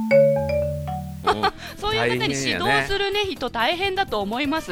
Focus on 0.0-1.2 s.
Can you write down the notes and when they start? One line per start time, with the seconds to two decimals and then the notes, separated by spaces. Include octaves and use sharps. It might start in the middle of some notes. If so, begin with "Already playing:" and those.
Already playing: A3
0.11 D3 C#5
0.36 E2
0.49 D5
0.62 D3
0.88 F#3 F#5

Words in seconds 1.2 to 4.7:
うんそういう方に指導するね、人大変だと思います。